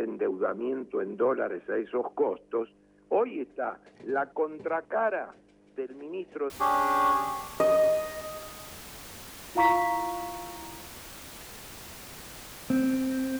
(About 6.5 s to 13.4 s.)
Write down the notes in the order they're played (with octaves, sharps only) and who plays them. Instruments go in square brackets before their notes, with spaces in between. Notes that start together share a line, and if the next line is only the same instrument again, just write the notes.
[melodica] C#4 D4 G4 G#4
[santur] D#5
[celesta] E4 F4 F5 A#5 C#6 B6
[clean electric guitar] C4